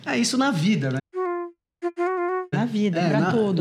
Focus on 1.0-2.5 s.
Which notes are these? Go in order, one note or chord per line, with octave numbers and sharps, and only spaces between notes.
F#4
F4
F4
F4
F#4
F4
F#4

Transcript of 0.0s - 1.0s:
É isso na vida, né?